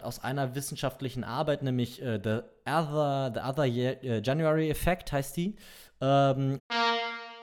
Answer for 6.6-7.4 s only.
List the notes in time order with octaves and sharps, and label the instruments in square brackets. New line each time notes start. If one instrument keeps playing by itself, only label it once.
[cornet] A#3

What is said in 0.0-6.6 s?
aus einer wissenschaftlichen Arbeit, nämlich äh, The Other, The Other Year, January Effect heißt die. Ähm,